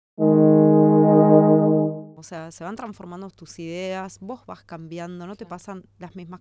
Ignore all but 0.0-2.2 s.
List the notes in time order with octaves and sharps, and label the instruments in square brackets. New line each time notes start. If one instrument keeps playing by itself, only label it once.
[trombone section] D#3 G#3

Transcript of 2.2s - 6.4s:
O sea, se van transformando tus ideas, vos vas cambiando, no te pasan las mismas